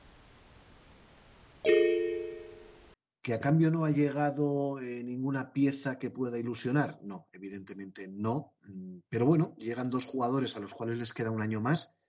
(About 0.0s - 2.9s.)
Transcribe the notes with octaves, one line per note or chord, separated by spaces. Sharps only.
F4 G#4 A4 D#5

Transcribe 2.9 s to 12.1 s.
¿Que a cambio no ha llegado eh, ninguna pieza que pueda ilusionar? No, evidentemente no. Mm, pero bueno, llegan dos jugadores a los cuales les queda un año más.